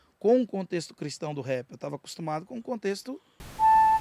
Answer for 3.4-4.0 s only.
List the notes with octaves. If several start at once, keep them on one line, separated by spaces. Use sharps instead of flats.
A5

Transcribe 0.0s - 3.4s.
com o contexto cristão do rap. Eu estava acostumado com o contexto